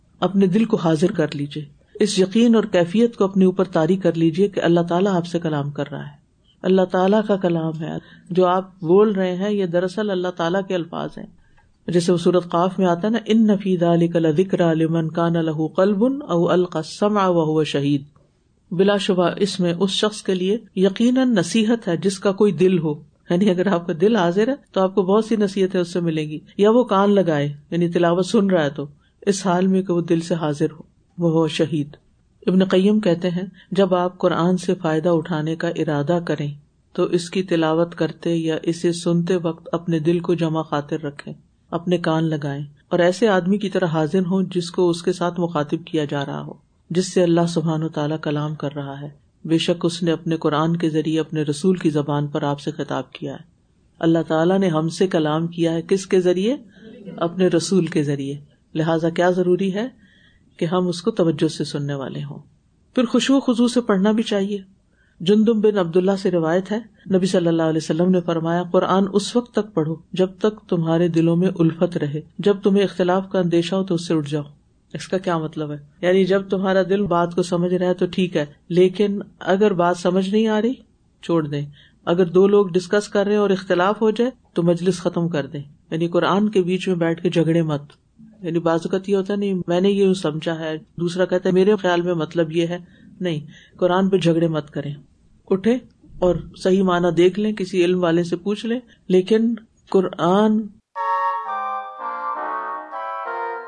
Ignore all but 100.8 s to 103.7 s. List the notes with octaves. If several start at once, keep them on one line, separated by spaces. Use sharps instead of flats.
A4 C#5 A#5
G#3 C5 G5 D6
A#3 D4 C5 D6
A3 C#4 D#4 F#4
C#5 E5 G5 B5
B3 F4 A#4 C5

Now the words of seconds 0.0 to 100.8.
اپنے دل کو حاضر کر لیجیے اس یقین اور کیفیت کو اپنے اوپر تاری کر لیجیے کہ اللہ تعالیٰ آپ سے کلام کر رہا ہے۔ اللہ تعالیٰ کا کلام ہے۔ جو آپ بول رہے ہیں، یہ دراصل اللہ تعالیٰ کے الفاظ ہیں۔ جیسے وہ صورت قاف میں آتا ہے نا، ان نفید علی کل ذکر علیمن کان الح قلبن او القسم و شہید بلا شبہ اس میں اس شخص کے لیے یقیناً نصیحت ہے جس کا کوئی دل ہو۔ یعنی اگر آپ کا دل حاضر ہے تو آپ کو بہت سی نصیحتیں اس سے ملیں گی۔ یا وہ کان لگائے یعنی تلاوت سن رہا ہے تو اس حال میں کہ وہ دل سے حاضر ہو، وہ ہو شہید۔ ابن قیم کہتے ہیں، جب آپ قرآن سے فائدہ اٹھانے کا ارادہ کریں تو اس کی تلاوت کرتے یا اسے سنتے وقت اپنے دل کو جمع خاطر رکھے اپنے کان لگائیں اور ایسے آدمی کی طرح حاضر ہوں جس کو اس کے ساتھ مخاطب کیا جا رہا ہو۔ جس سے اللہ سبحان و تعالیٰ کلام کر رہا ہے۔ بے شک اس نے اپنے قرآن کے ذریعے اپنے رسول کی زبان پر آپ سے خطاب کیا ہے۔ اللہ تعالیٰ نے ہم سے کلام کیا ہے کس کے ذریعے؟ اپنے رسول کے ذریعے۔ لہٰذا کیا ضروری ہے کہ ہم اس کو توجہ سے سننے والے ہوں۔ پھر خوشبو خزو سے پڑھنا بھی چاہیے۔ جندم بن عبد اللہ سے روایت ہے، نبی صلی اللہ علیہ وسلم نے فرمایا، قرآن اس وقت تک پڑھو جب تک تمہارے دلوں میں الفت رہے۔ جب تمہیں اختلاف کا اندیشہ ہو تو اس سے اٹھ جاؤ۔ اس کا کیا مطلب ہے؟ یعنی جب تمہارا دل بات کو سمجھ رہا ہے تو ٹھیک ہے، لیکن اگر بات سمجھ نہیں آ رہی، چھوڑ دیں۔ اگر دو لوگ ڈسکس کر رہے اور اختلاف ہو جائے، تو مجلس ختم کر دیں۔ یعنی قرآن کے بیچ میں بیٹھ کے جھگڑے مت۔ یعنی بازوقت یہ ہوتا ہے، نہیں، میں نے یہ سمجھا ہے۔ دوسرا کہتا ہے، میرے خیال میں مطلب یہ ہے۔ نہیں، قرآن پہ جھگڑے مت کریں۔ اٹھے اور صحیح معنی دیکھ لیں، کسی علم والے سے پوچھ لیں، لیکن قرآن